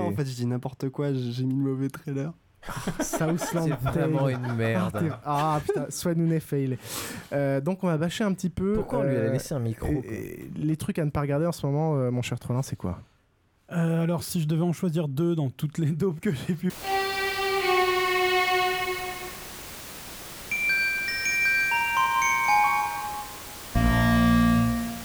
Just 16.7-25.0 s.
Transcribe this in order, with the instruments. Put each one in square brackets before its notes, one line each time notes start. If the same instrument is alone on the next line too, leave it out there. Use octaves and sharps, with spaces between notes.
[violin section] G4
F#4
[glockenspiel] D7
G6
A#6
D7
G6
A#5
C6
C#7
G#5
C#6
[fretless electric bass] A#1 [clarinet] A#3